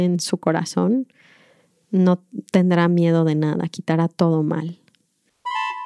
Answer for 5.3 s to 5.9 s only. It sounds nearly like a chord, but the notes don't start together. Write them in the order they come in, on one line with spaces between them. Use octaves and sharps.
B5 C6 A5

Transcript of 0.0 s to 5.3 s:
en su corazón no tendrá miedo de nada, quitará todo mal.